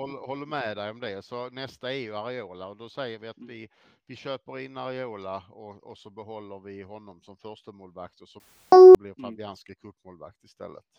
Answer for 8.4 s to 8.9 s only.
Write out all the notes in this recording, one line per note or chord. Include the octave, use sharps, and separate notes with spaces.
F#4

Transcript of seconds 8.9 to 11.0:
blir Mm. Fabianski cupmålvakt istället.